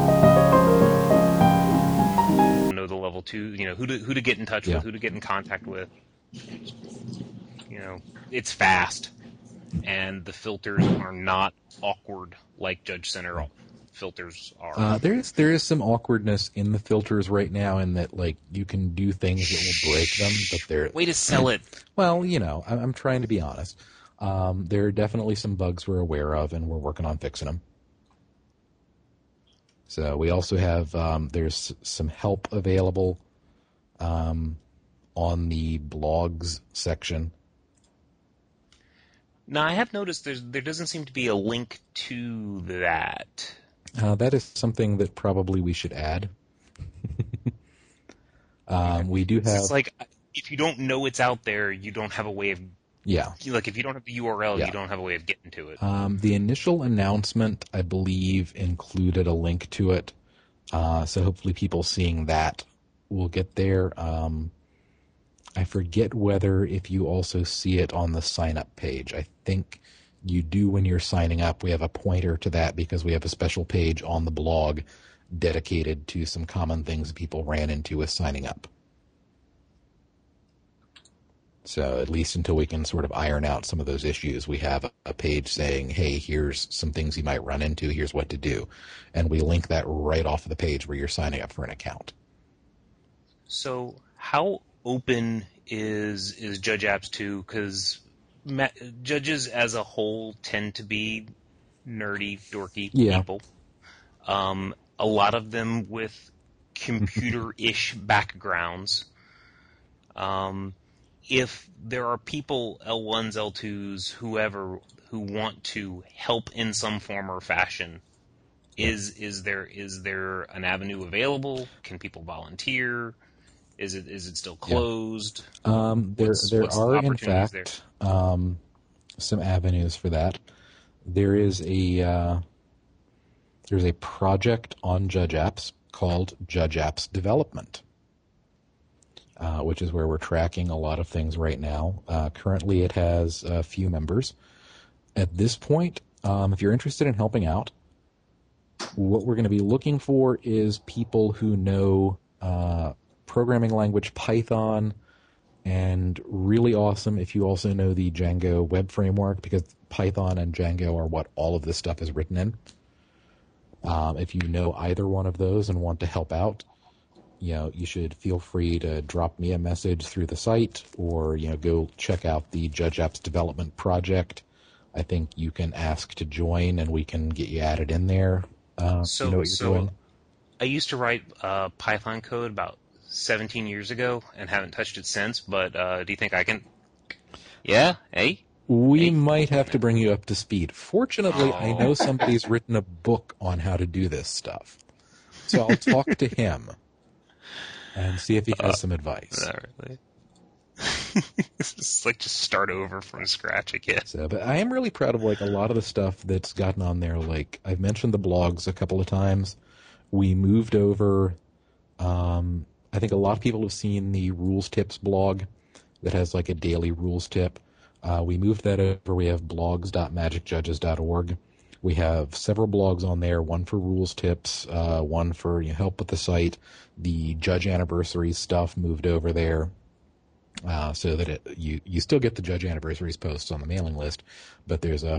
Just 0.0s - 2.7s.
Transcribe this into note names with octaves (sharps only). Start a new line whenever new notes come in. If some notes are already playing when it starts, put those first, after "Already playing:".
Already playing: C#2 C#3 F3 G#3 G5
D#5
C#2 D#5
C#5
C#3 F3 G#3 C5
A#4
C#2 C#5
C#3 F3 G#3 D#5
C#2 G5
C#3 F3 G#3
G2 G#5
A#5
D#3 G3 C4
G#5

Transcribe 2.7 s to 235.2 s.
know the level two. You know, who to who to get in touch yeah. with, who to get in contact with. You know, it's fast, and the filters are not awkward like Judge Center filters are. Uh, there is there is some awkwardness in the filters right now, in that like you can do things that will break them, but they're way to sell it. Well, you know, I'm, I'm trying to be honest. Um, there are definitely some bugs we're aware of, and we're working on fixing them. So we also have um, there's some help available. Um, on the blogs section. Now, I have noticed there doesn't seem to be a link to that. Uh, that is something that probably we should add. um, we do have. It's like if you don't know it's out there, you don't have a way of. Yeah. Like if you don't have the URL, yeah. you don't have a way of getting to it. Um, the initial announcement, I believe, included a link to it. Uh, so hopefully people seeing that will get there. Um, I forget whether if you also see it on the sign up page. I think you do when you're signing up. We have a pointer to that because we have a special page on the blog dedicated to some common things people ran into with signing up. So at least until we can sort of iron out some of those issues, we have a page saying, "Hey, here's some things you might run into. Here's what to do," and we link that right off of the page where you're signing up for an account. So, how open is is Judge Apps too, Because judges as a whole tend to be nerdy, dorky yeah. people. Um, a lot of them with computer-ish backgrounds. Um, if there are people L1s, L2s, whoever who want to help in some form or fashion, is is there is there an avenue available? Can people volunteer? Is it is it still closed? Yeah. Um, there what's, there what's are the in fact um, some avenues for that. There is a uh, there's a project on Judge Apps called Judge Apps Development uh, which is where we're tracking a lot of things right now. Uh, currently, it has a few members. At this point, um, if you're interested in helping out, what we're going to be looking for is people who know uh, programming language Python, and really awesome if you also know the Django web framework, because Python and Django are what all of this stuff is written in. Um, if you know either one of those and want to help out, you know, you should feel free to drop me a message through the site or, you know, go check out the Judge Apps Development Project. I think you can ask to join and we can get you added in there. Uh, so, you know what you're so doing. I used to write uh, Python code about 17 years ago and haven't touched it since, but uh, do you think I can? Yeah? Hey? We hey. might have to bring you up to speed. Fortunately, oh. I know somebody's written a book on how to do this stuff. So I'll talk to him and see if he has uh, some advice. Not really. it's like just start over from scratch again. So, but I am really proud of like a lot of the stuff that's gotten on there. Like I've mentioned the blogs a couple of times. We moved over. Um, I think a lot of people have seen the rules tips blog that has like a daily rules tip. Uh, we moved that over. We have blogs.magicjudges.org we have several blogs on there, one for rules tips, uh, one for you know, help with the site. The judge anniversaries stuff moved over there. Uh, so that it, you you still get the judge anniversaries posts on the mailing list, but there's a